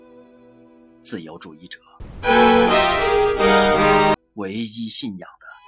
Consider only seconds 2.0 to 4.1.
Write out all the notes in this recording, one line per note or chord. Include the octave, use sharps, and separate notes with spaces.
F#3 A#3 A4 B4 G5 G#5
D#4 F4 G4 D#5 E5
G4 G#4 A#4
G3 D#4 G#4 A#4 F5 F#5
D#3 G3 G#3 G4 A#5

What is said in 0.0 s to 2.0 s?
自由主义者